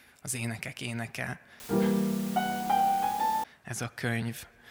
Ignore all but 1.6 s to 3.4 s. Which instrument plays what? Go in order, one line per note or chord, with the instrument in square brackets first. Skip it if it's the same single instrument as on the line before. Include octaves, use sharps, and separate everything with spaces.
[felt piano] E3 G3 A#3
[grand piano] F#5
G5
G#5
A5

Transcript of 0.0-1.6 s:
az énekek éneke,